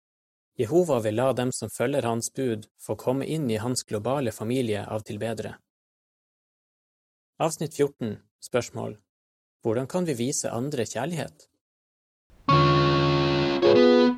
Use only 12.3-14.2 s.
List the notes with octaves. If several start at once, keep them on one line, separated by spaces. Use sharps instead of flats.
E2 D3 C#4 F4 C#6
G#2 F4 G#4 B4 C#5
B3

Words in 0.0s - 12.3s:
Jehova vil la dem som følger hans bud, få komme inn i hans globale familie av tilbedere. Avsnitt 14 Spørsmål Hvordan kan vi vise andre kjærlighet?